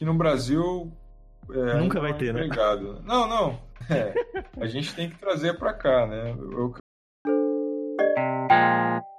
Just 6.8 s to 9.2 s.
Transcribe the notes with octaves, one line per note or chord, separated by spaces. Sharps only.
D4 A4 C5
G4 D5 D#5
C3 B6
A#2 F3 G#3 G5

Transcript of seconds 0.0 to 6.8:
no Brasil. É, Nunca vai ter, né? Não, não. É, a gente tem que trazer para cá, né? O que